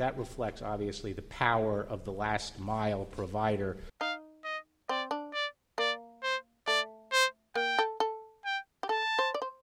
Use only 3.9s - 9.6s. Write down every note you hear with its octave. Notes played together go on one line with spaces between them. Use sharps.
D#4 F5
D#5
C4 D5
D4
D5
A#3 D5
C5
A3 D5
C5
A#3 G5
A4
A4
G5
G4
A4 A5
C5
D5
C5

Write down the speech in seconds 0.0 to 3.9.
that reflects obviously the power of the last mile provider